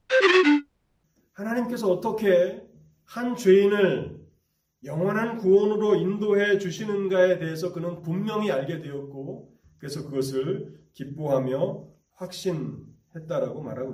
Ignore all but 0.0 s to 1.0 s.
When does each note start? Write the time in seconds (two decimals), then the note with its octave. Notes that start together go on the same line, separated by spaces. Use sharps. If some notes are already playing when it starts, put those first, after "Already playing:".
0.11 C5
0.22 G4
0.28 F4
0.32 F#4
0.44 D4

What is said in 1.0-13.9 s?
하나님께서 어떻게 한 죄인을 영원한 구원으로 인도해 주시는가에 대해서 그는 분명히 알게 되었고 그래서 그것을 기뻐하며 확신 했다라고 말하고